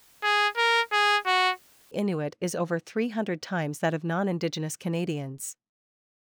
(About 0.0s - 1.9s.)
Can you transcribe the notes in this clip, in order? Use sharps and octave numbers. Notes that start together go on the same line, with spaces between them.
G#4
A#4
G#4
F#4